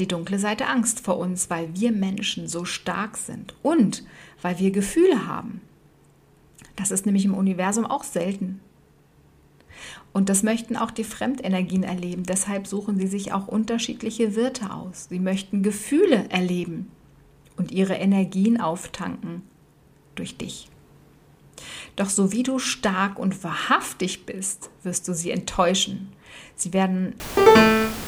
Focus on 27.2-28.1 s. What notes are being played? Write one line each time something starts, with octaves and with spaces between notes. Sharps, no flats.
G4
A4
A3